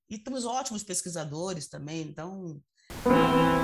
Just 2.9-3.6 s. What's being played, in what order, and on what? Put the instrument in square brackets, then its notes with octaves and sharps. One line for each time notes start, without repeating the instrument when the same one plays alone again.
[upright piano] B3
[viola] E3 [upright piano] C4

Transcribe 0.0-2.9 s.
e temos ótimos pesquisadores também, então